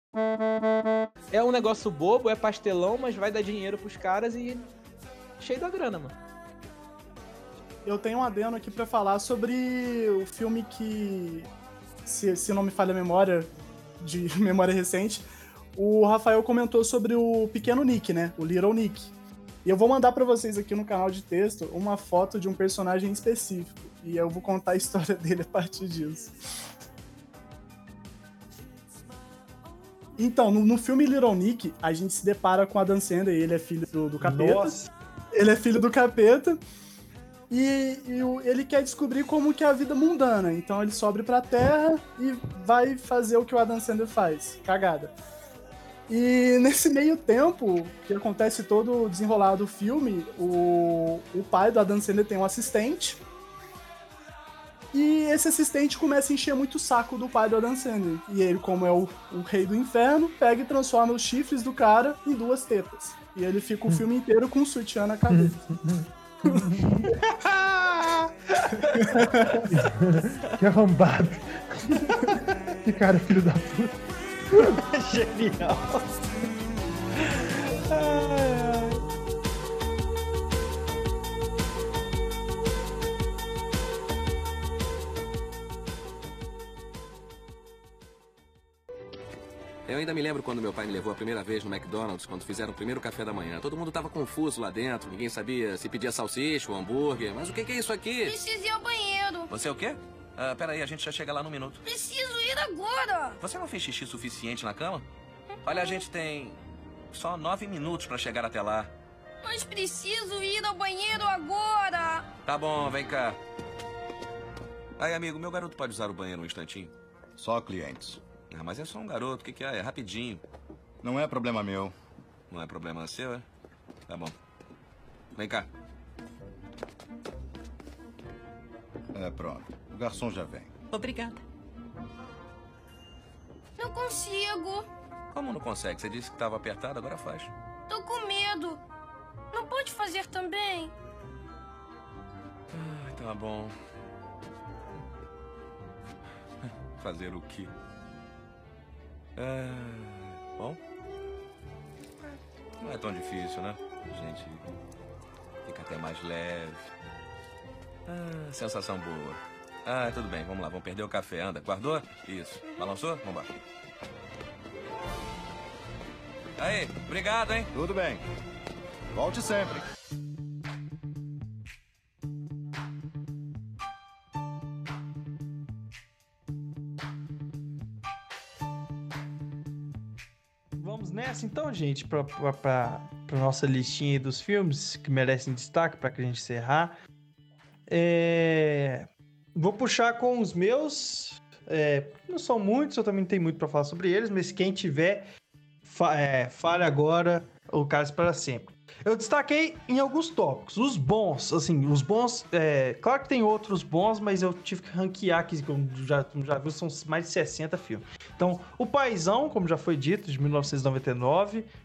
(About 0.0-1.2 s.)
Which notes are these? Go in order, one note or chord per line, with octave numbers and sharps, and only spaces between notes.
A3
A3
A3
A3